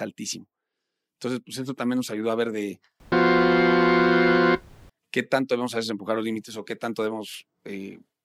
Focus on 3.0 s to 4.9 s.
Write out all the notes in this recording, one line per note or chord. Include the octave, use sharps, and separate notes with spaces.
F3 B3 F4 F#4 C5